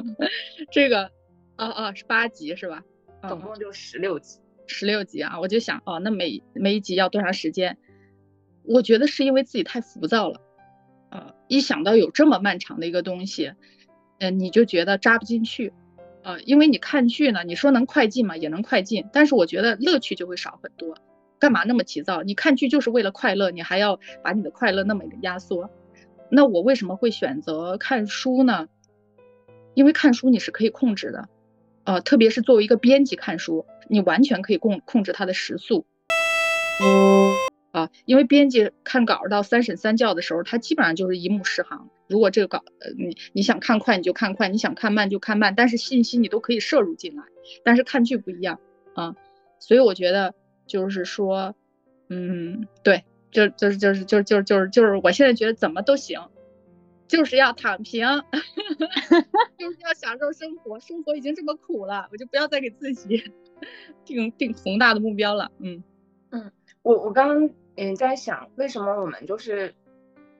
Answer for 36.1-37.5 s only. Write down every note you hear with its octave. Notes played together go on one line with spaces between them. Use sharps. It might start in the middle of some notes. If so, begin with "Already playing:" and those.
Already playing: E5
G3 C5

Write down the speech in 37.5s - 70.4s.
啊，因为编辑看稿到三审三校的时候，他基本上就是一目十行。如果这个稿，呃，你你想看快你就看快，你想看慢就看慢，但是信息你都可以摄入进来。但是看剧不一样啊，所以我觉得就是说，嗯，对，就就是就是就就就是就是我现在觉得怎么都行，就是要躺平，就是要享受生活。生活已经这么苦了，我就不要再给自己定定宏大的目标了。嗯嗯，我我刚刚也在想，为什么我们就是